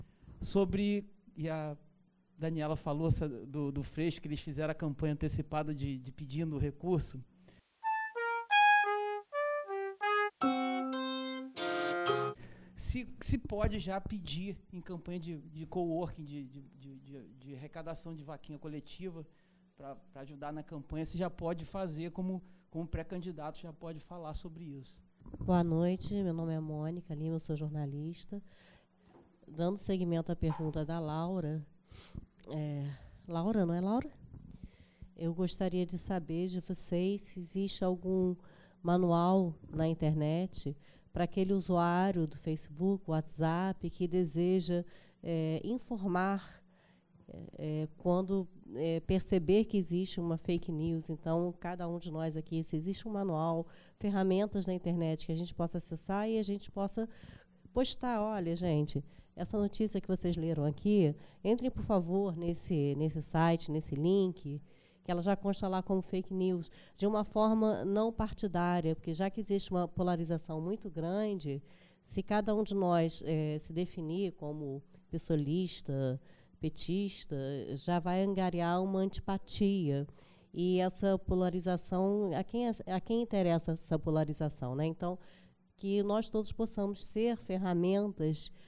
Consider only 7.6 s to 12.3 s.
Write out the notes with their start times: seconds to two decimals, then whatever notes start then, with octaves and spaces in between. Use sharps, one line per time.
7.83 A5
8.15 A#4
8.50 G#5
8.83 G#4
9.32 D5
9.66 G4
10.00 G#4
10.42 C4 F#4 E6
10.93 C5
11.57 D3 F3 D#4
12.06 C2 G#4 D#6 G7